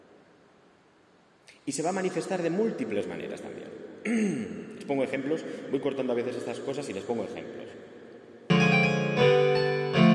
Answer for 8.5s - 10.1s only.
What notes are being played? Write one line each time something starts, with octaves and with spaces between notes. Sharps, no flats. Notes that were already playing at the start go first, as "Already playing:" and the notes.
Already playing: D3 F3 G#3 C#4
G#5
G5
G#5
D3 G3 B3
A5
D3 F3 A3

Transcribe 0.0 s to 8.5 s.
Y se va a manifestar de múltiples maneras también. les pongo ejemplos, voy cortando a veces estas cosas y les pongo ejemplos.